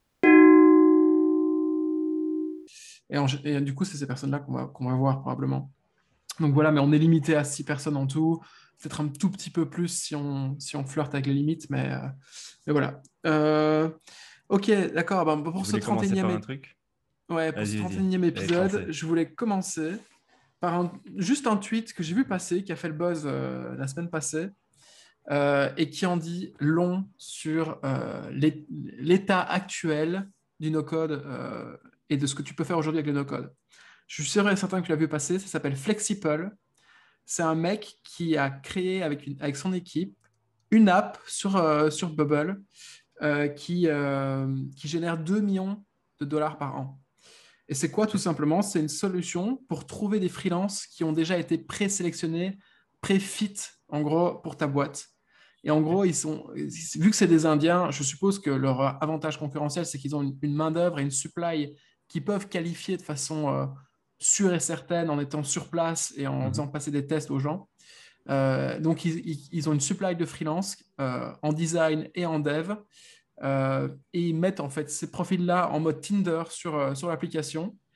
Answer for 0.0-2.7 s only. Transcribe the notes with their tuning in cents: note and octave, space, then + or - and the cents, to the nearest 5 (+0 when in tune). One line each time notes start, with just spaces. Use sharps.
D#4 +0 F#4 +0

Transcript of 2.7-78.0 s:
et, du coup, c'est ces personnes-là qu'on va, qu'on va voir probablement. Donc voilà, mais on est limité à 6 personnes en tout. Peut-être un tout petit peu plus si on, si on flirte avec les limites, mais, euh, mais voilà. Euh, ok, d'accord. Ben, pour ce 31e, truc? Ouais, pour ce 31e épisode, je voulais commencer par juste un tweet que j'ai vu passer, qui a fait le buzz euh, la semaine passée, et qui en dit long sur l'état actuel du no-code et de ce que tu peux faire aujourd'hui avec le no-code. Je suis sûr et certain que tu l'as vu passer, ça s'appelle Flexible. C'est un mec qui a créé avec, son équipe une app sur, euh, sur Bubble euh, qui, euh, qui génère 2 millions de dollars par an. Et c'est quoi tout simplement? C'est une solution pour trouver des freelances qui ont déjà été présélectionnés, pré-fit en gros pour ta boîte. Et en gros, ils sont, vu que c'est des Indiens, je suppose que leur avantage concurrentiel, c'est qu'ils ont une main-d'œuvre et une supply qui peuvent qualifier de façon euh, sûre et certaine en étant sur place et en mhm. faisant passer des tests aux gens. Euh, donc, ils, ont une supply de freelance euh, en design et en dev. et ils mettent en fait ces profils-là en mode Tinder sur, sur l'application